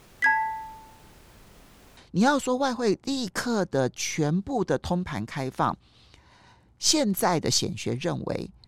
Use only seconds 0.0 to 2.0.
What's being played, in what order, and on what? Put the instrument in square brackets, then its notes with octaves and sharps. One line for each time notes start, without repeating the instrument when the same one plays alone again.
[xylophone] A5 G#6 B6